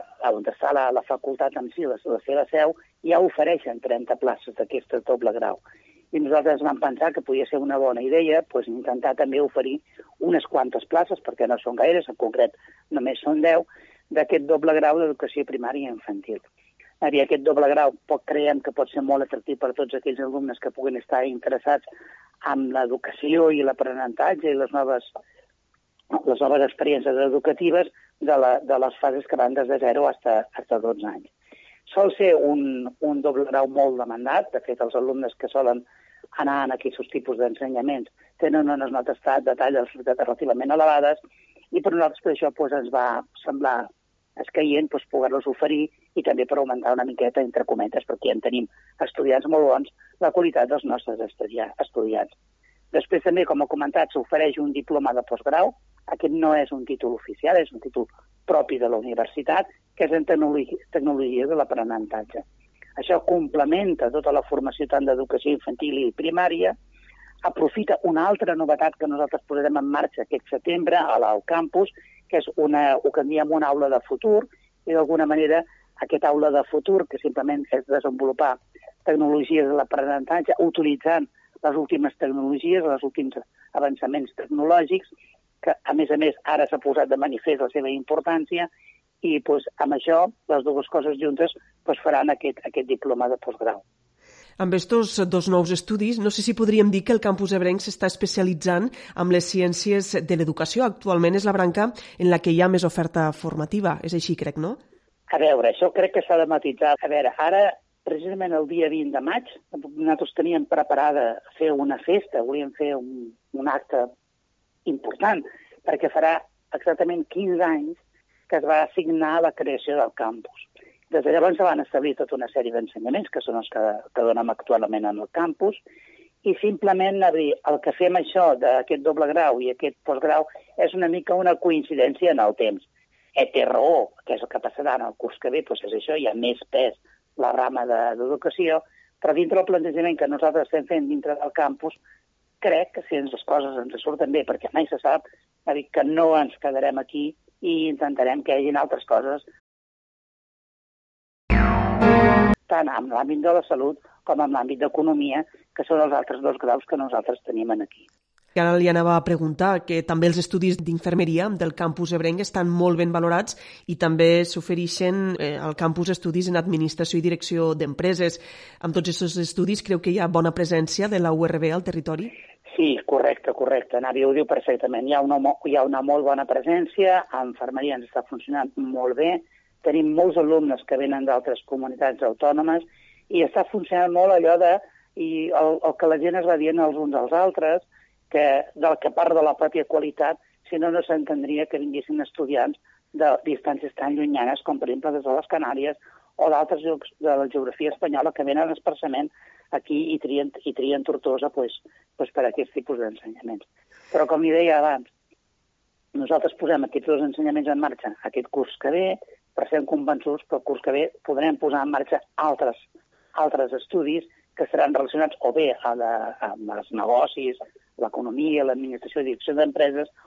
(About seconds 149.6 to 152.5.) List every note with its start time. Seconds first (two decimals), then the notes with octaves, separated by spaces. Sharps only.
151.50 A#1 G2 A3 F4
152.01 G#2 B2 G#3 A#3 A5